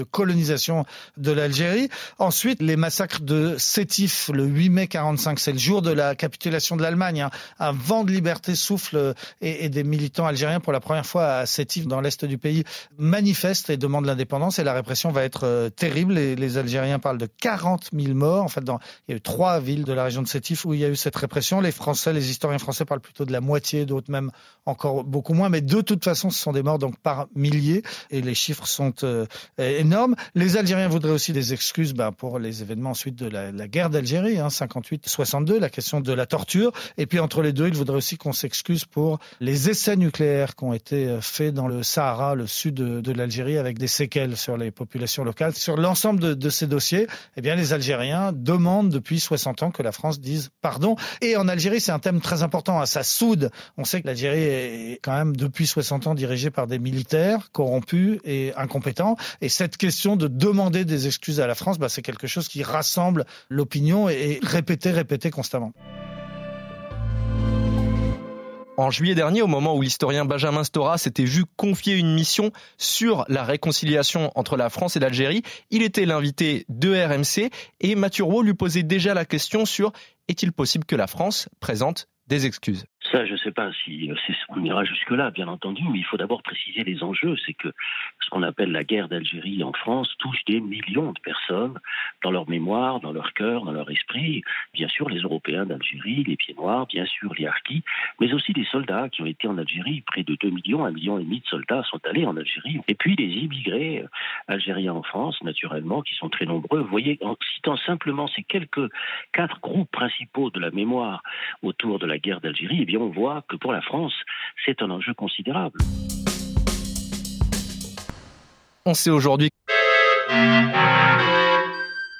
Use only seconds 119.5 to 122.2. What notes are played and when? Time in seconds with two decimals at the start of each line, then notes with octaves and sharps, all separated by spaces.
119.68 G#4 A4 C5 C#5 E5
120.28 C3 A#3 G4 E5 C6
120.72 B2 D#3 F3 F#3 C4
121.18 F3 E4 F#4 C5
121.73 G6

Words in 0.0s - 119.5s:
colonisation de l'Algérie. Ensuite les massacres de Sétif le 8 mai 45, c'est le jour de la capitulation de l'Allemagne. Hein. Un vent de liberté souffle et, et, des militants algériens pour la première fois à Sétif dans l'est du pays manifestent et demandent l'indépendance et la répression va être euh, terrible. Les Algériens parlent de 40 000 morts. En fait, dans, il y a eu trois villes de la région de Sétif où il y a eu cette répression. Les Français, les historiens français parlent plutôt de la moitié, d'autres même encore beaucoup moins. Mais de toute façon, ce sont des morts donc par milliers et les chiffres sont euh, énormes. Les Algériens voudraient aussi des excuses ben, pour les événements ensuite de la, guerre d'Algérie, hein, 58-62, la question de la torture. Et puis entre les deux, ils voudraient aussi qu'on s'excuse pour les essais nucléaires qui ont été euh, faits dans le Sahara, le sud de, de l'Algérie, avec des séquelles sur les populations locales. Sur l'ensemble de, de ces dossiers, eh bien les Algériens demandent depuis 60 ans que la France disent pardon. Et en Algérie, c'est un thème très important. Hein. Ça soude. On sait que l'Algérie est quand même depuis 60 ans dirigée par des militaires corrompus et incompétents. Et cette question de demander des excuses à la France, bah, c'est quelque chose qui rassemble l'opinion et, répété, répété constamment. En juillet dernier, au moment où l'historien Benjamin Stora s'était vu confier une mission sur la réconciliation entre la France et l'Algérie, il était l'invité de RMC et Mathieu Roux lui posait déjà la question sur est-il possible que la France présente des excuses? Ça, je ne sais pas si on ira jusque-là, bien entendu, mais il faut d'abord préciser les enjeux. C'est que ce qu'on appelle la guerre d'Algérie en France touche des millions de personnes dans leur mémoire, dans leur cœur, dans leur esprit. Bien sûr, les Européens d'Algérie, les Pieds Noirs, bien sûr, les Harkis, mais aussi des soldats qui ont été en Algérie. Près de 2 millions, 1 million et demi de soldats sont allés en Algérie. Et puis les immigrés algériens en France, naturellement, qui sont très nombreux. Vous voyez, en citant simplement ces quelques quatre groupes principaux de la mémoire autour de la guerre d'Algérie, eh bien, on voit que pour la France, c'est un enjeu considérable. On sait aujourd'hui